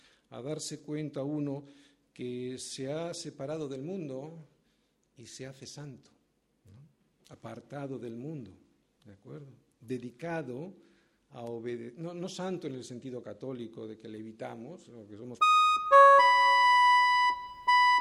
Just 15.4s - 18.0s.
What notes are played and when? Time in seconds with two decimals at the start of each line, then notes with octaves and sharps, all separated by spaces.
15.42 D#6
15.92 C#5
16.19 B5
17.68 B5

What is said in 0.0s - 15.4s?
a darse cuenta uno que se ha separado del mundo y se hace santo, apartado del mundo, ¿de acuerdo? Dedicado a obedecer, no, santo en el sentido católico de que le evitamos, o que somos